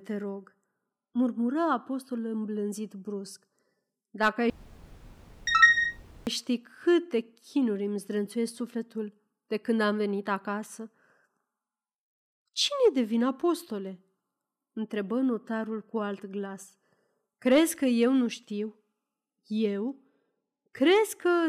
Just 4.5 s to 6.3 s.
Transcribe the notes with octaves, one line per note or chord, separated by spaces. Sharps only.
A#6
E6
A#6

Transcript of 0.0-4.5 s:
te rog, murmură apostolul îmblânzit brusc. Dacă ai